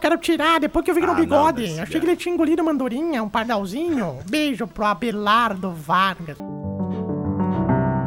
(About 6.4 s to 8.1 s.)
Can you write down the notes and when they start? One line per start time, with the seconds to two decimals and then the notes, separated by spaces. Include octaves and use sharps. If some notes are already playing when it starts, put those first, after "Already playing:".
Already playing: G3 D4
6.48 D3
6.63 G2
6.79 F#3
6.93 A3
7.09 D3
7.24 G2
7.40 F#3
7.54 C2
7.69 C3